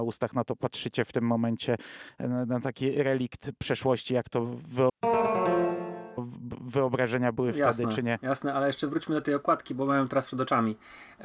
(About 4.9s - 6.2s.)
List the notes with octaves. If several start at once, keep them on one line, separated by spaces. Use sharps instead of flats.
A#3
A3
A3
F#3
F3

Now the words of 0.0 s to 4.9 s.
ustach na to patrzycie w tym momencie, na, na taki relikt przeszłości, jak to